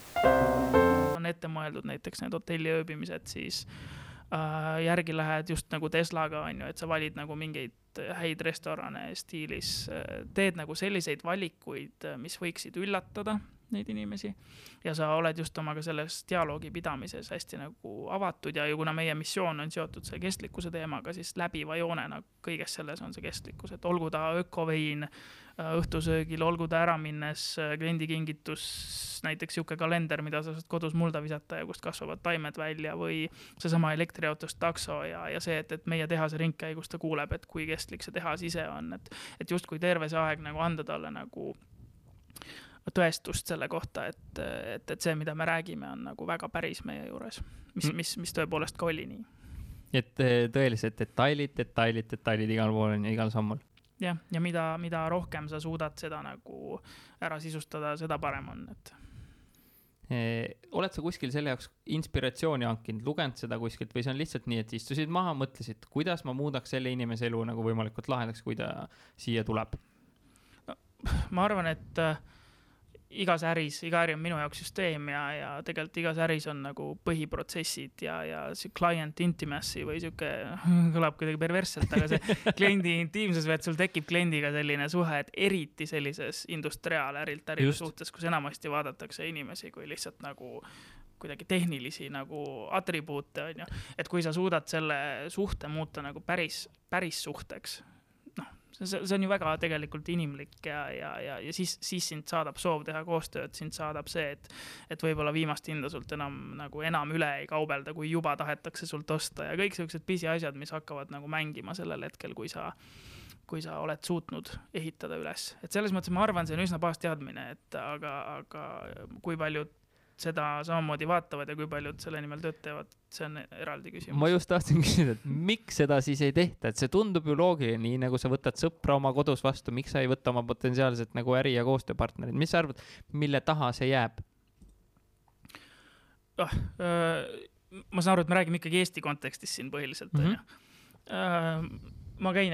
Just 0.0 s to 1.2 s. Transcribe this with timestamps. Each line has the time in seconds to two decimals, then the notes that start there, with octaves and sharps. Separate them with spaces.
0.16 F5
0.23 C2 C5 E5
0.41 B2
0.57 C4
0.73 F2 A4 C5
0.90 D3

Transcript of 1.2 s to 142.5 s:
on ette mõeldud näiteks need hotelli ööbimised, siis järgi lähed just nagu Teslaga, on ju, et sa valid nagu mingeid häid restorane stiilis, äh, teed nagu selliseid valikuid, mis võiksid üllatada neid inimesi. ja sa oled just omaga selles dialoogi pidamises hästi nagu avatud ja, ja kuna meie missioon on seotud selle kestlikkuse teemaga, siis läbiva joonena kõiges selles on see kestlikkus, et olgu ta ökovein õhtusöögil, olgu ta ära minnes kliendikingitus, näiteks sihuke kalender, mida sa saad kodus mulda visata ja kust kasvavad taimed välja või seesama elektriautost takso ja, ja see, et, et meie tehase ringkäigus ta kuuleb, et kui kestlik see tehas ise on, et, et justkui terve see aeg nagu anda talle nagu tõestust selle kohta, et, et, et see, mida me räägime, on nagu väga päris meie juures, mis mm., mis, mis tõepoolest ka oli nii. et eh, tõelised detailid, detailid, detailid igal pool on ja igal sammul. jah, ja mida, mida rohkem sa suudad seda nagu ära sisustada, seda parem on, et Eh, oled sa kuskil selle jaoks inspiratsiooni hankinud, lugenud seda kuskilt või see on lihtsalt nii, et istusid maha, mõtlesid, kuidas ma muudaks selle inimese elu nagu võimalikult lahedaks, kui ta siia tuleb no,? ma arvan, et igas äris, iga äri on minu jaoks süsteem ja, ja tegelikult igas äris on nagu põhiprotsessid ja, ja see client intimacy või sihuke, kõlab kuidagi perversselt, aga see kliendi intiimsus või et sul tekib kliendiga selline suhe, et eriti sellises industriaalärilt äri suhtes, kus enamasti vaadatakse inimesi kui lihtsalt nagu kuidagi tehnilisi nagu atribuute, on ju. et kui sa suudad selle suhte muuta nagu päris, päris suhteks, see, see on ju väga tegelikult inimlik ja, ja, ja, ja siis, siis sind saadab soov teha koostööd, sind saadab see, et, et võib-olla viimast hinda sult enam nagu enam üle ei kaubelda, kui juba tahetakse sult osta ja kõik siuksed pisiasjad, mis hakkavad nagu mängima sellel hetkel, kui sa kui sa oled suutnud ehitada üles, et selles mõttes ma arvan, see on üsna baasteadmine, et aga, aga kui paljud seda samamoodi vaatavad ja kui paljud selle nimel tööd teevad, see on eraldi küsimus. ma just tahtsin küsida, et miks seda siis ei tehta, et see tundub ju loogiline, nii nagu sa võtad sõpra oma kodus vastu, miks sa ei võta oma potentsiaalset nagu äri- ja koostööpartnerit, mis sa arvad, mille taha see jääb oh,? ma saan aru, et me räägime ikkagi Eesti kontekstis siin põhiliselt, on ju ma käin